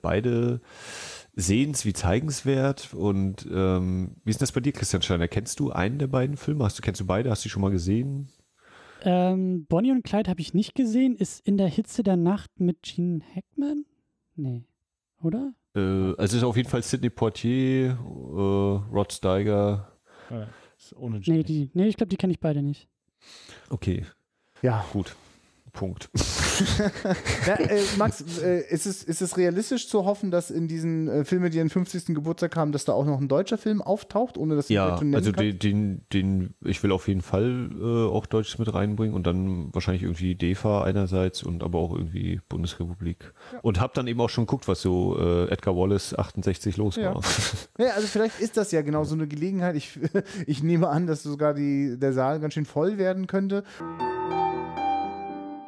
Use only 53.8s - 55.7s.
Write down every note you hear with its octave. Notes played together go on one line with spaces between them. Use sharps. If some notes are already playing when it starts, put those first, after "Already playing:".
Already playing: E2
B2 A5
E2
G5
A5
E2
D4 G5
G3
D4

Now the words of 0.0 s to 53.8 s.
beide sehens wie zeigenswert. Und ähm, wie ist das bei dir, Christian Steiner? Kennst du einen der beiden Filme? Hast du, kennst du beide? Hast du die schon mal gesehen? Ähm, Bonnie und Clyde habe ich nicht gesehen. Ist in der Hitze der Nacht mit Gene Hackman? Nee. Oder? Äh, also es ist auf jeden Fall Sidney Poitier, äh, Rod Steiger. Ja, ist ohne Nee, die, nee ich glaube, die kenne ich beide nicht. Okay, Ja, gut. Punkt. Ja, äh, Max, äh, ist, es, ist es realistisch zu hoffen, dass in diesen äh, Filmen, die ihren 50. Geburtstag haben, dass da auch noch ein deutscher Film auftaucht, ohne dass Ja, den also den, den, den, ich will auf jeden Fall äh, auch Deutsches mit reinbringen und dann wahrscheinlich irgendwie DEFA einerseits und aber auch irgendwie Bundesrepublik. Und hab dann eben auch schon geguckt, was so äh, Edgar Wallace 68 los Ja. war. Ja, also vielleicht ist das ja genau so eine Gelegenheit. Ich, ich nehme an, dass sogar die, der Saal ganz schön voll werden könnte.